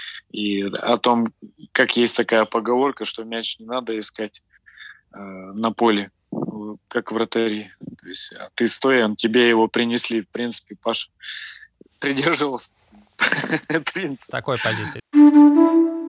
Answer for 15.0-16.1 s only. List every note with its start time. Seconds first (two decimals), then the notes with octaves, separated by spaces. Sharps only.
15.14 D4
15.33 D4
15.55 E4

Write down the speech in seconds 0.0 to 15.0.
и о том, как есть такая поговорка, что мяч не надо искать на поле, как вратари. То есть, а ты стоя, он тебе его принесли. В принципе, Паша придерживался принцип. Такой позиции.